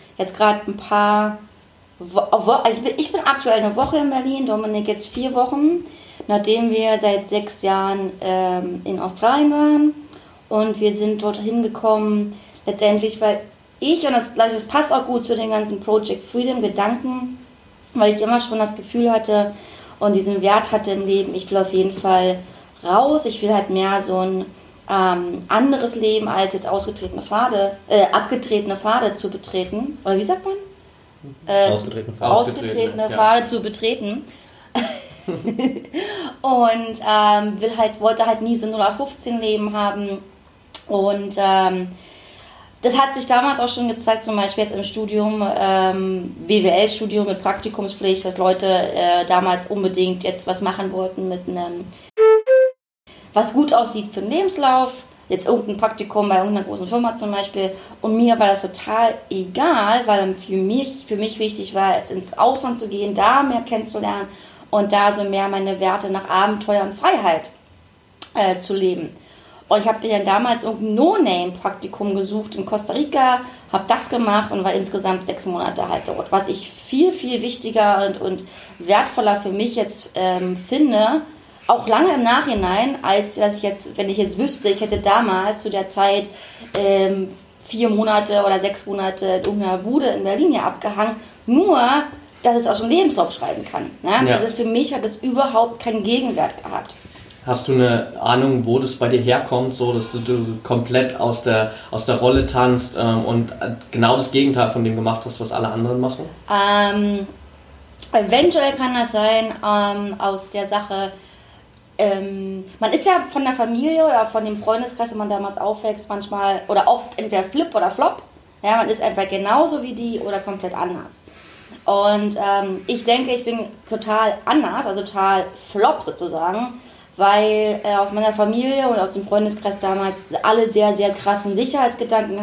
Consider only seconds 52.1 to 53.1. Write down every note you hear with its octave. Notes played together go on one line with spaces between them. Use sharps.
A4
C5